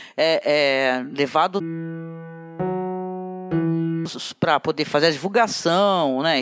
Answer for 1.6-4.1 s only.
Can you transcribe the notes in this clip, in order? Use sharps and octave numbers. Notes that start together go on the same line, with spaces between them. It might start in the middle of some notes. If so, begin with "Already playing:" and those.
Already playing: E3
F#3
E3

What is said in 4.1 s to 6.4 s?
para poder fazer a divulgação, né?